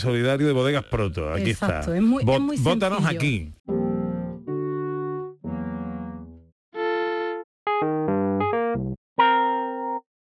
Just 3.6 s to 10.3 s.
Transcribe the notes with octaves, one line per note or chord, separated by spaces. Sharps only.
D#1 F3 G3 A#3 C4
D3 F#4
E2 E3 F#3 A#3
F4 A4
G#4
D#3
G2
G#4
A#3
C2
C4 A#4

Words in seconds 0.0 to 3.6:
solidario de bodegas proto. Aquí Exacto, está. es muy- es muy aquí.